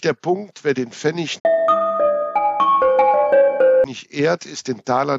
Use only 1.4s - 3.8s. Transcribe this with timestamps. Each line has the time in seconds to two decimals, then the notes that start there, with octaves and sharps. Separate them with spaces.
1.45 E5
1.68 D#6
2.00 D5
2.36 G#5
2.60 C#6
2.82 C5
2.99 G#5
3.14 D5
3.32 C#5
3.60 C5